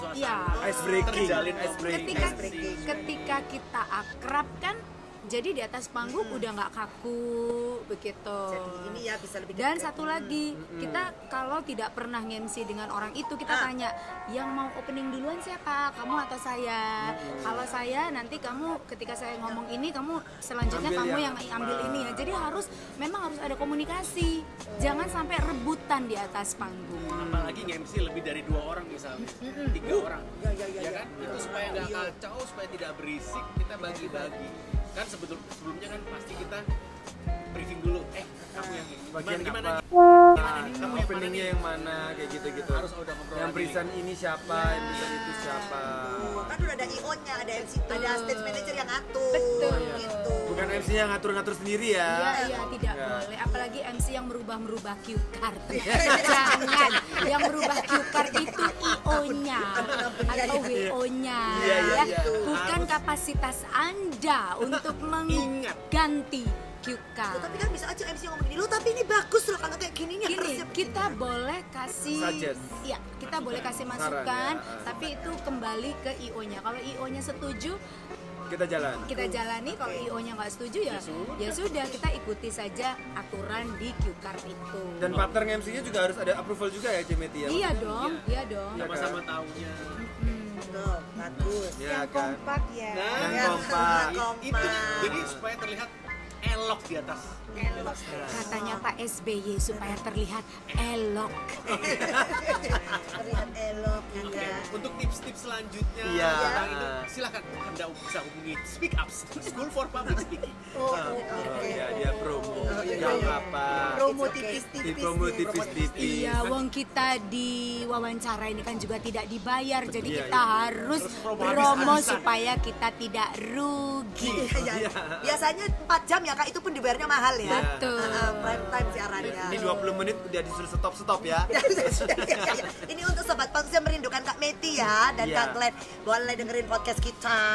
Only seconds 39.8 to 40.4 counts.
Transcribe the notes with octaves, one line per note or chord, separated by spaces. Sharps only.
F4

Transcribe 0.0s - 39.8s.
suasana. Ice breaking. Terjalin Ice breaking. ketika Ice breaking. ketika kita akrab kan jadi di atas panggung udah nggak kaku begitu. Jadi ini ya bisa lebih dan dekat. satu lagi kita kalau tidak pernah nge-MC dengan orang itu kita Ah. tanya yang mau opening duluan siapa? Kamu atau saya? Kalau saya nanti kamu ketika saya ngomong ini kamu selanjutnya Ambil kamu yang- yang ambil ini ya. Jadi harus memang harus ada komunikasi. Jangan sampai rebutan di atas panggung. Apalagi nge-MC lebih dari dua orang misalnya. Tiga orang. Ya, ya, ya, ya ya. kan? Itu supaya nggak Iya. kacau supaya tidak berisik kita bagi-bagi kan sebetul sebelumnya kan pasti kita briefing dulu eh kamu yang ini Bagian gimana apa?